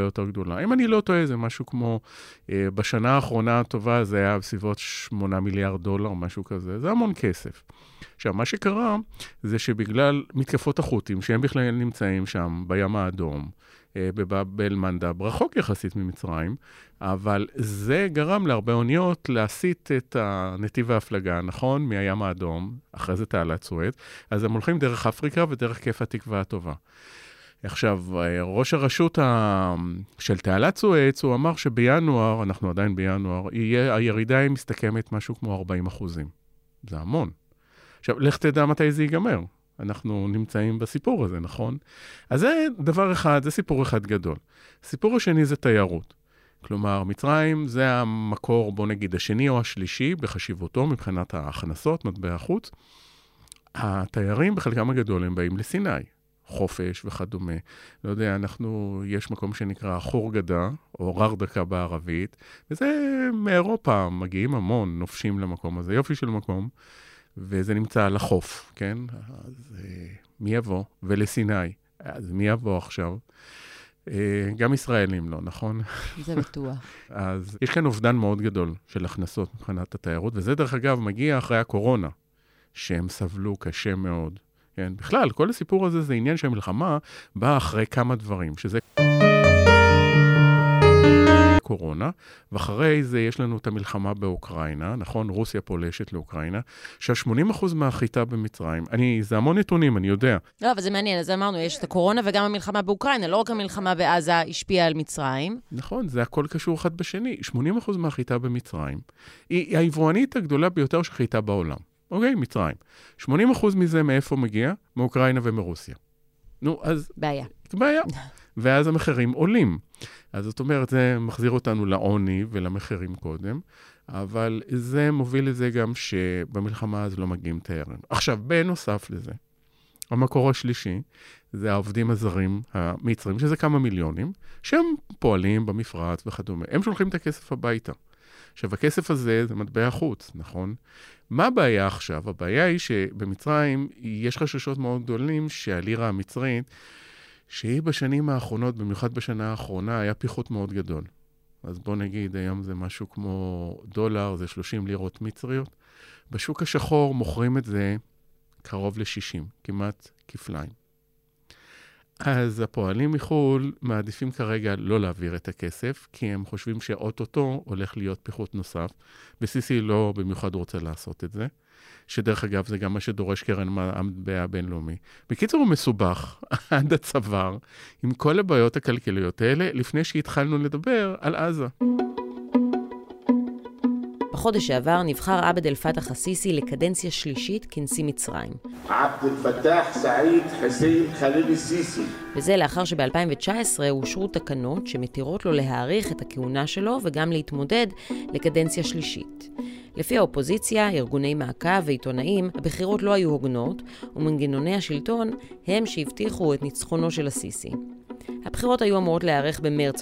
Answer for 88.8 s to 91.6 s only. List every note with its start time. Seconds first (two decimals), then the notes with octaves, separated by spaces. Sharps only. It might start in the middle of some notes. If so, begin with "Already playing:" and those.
88.97 D3 D5
89.21 G#3 D#5
89.44 F2 D5
89.66 G#3 A#4
89.90 D3
90.13 D3
90.36 D3
90.58 D3
90.81 F2 G#4
91.04 F2 D4
91.27 F2 D#4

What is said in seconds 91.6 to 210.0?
קורונה, ואחרי זה יש לנו את המלחמה באוקראינה, נכון? רוסיה פולשת לאוקראינה, שה-80% מהחיטה במצרים, אני, זה המון נתונים, אני יודע. לא, אבל זה מעניין, אז אמרנו, יש את הקורונה וגם המלחמה באוקראינה, לא רק המלחמה בעזה השפיעה על מצרים. נכון, זה הכל קשור אחד בשני. 80% מהחיטה במצרים היא היבואנית הגדולה ביותר של חיטה בעולם. אוקיי, מצרים. 80% מזה מאיפה מגיע? מאוקראינה ומרוסיה. נו, אז... בעיה. בעיה. ואז המחירים עולים. אז זאת אומרת, זה מחזיר אותנו לעוני ולמחירים קודם, אבל זה מוביל לזה גם שבמלחמה הזו לא מגיעים תיירים. עכשיו, בנוסף לזה, המקור השלישי זה העובדים הזרים המצרים, שזה כמה מיליונים, שהם פועלים במפרץ וכדומה. הם שולחים את הכסף הביתה. עכשיו, הכסף הזה זה מטבע חוץ, נכון? מה הבעיה עכשיו? הבעיה היא שבמצרים יש חששות מאוד גדולים שהלירה המצרית, שהיא בשנים האחרונות, במיוחד בשנה האחרונה, היה פיחות מאוד גדול. אז בוא נגיד, היום זה משהו כמו דולר, זה 30 לירות מצריות. בשוק השחור מוכרים את זה קרוב ל-60, כמעט כפליים. אז הפועלים מחו"ל מעדיפים כרגע לא להעביר את הכסף, כי הם חושבים שאו-טו-טו הולך להיות פיחות נוסף. וסיסי לא במיוחד רוצה לעשות את זה, שדרך אגב זה גם מה שדורש קרן המטבע הבינלאומי. בקיצור, הוא מסובך עד הצוואר עם כל הבעיות הכלכליות האלה, לפני שהתחלנו לדבר על עזה. בחודש שעבר נבחר עבד אל-פתח א-סיסי לקדנציה שלישית כנשיא מצרים. עבד אל-פתח סעיד חסין חליל א-סיסי. וזה לאחר שב-2019 אושרו תקנות שמתירות לו להאריך את הכהונה שלו וגם להתמודד לקדנציה שלישית. לפי האופוזיציה, ארגוני מעקב ועיתונאים, הבחירות לא היו הוגנות, ומנגנוני השלטון הם שהבטיחו את ניצחונו של א-סיסי. הבחירות היו אמורות להיערך במרץ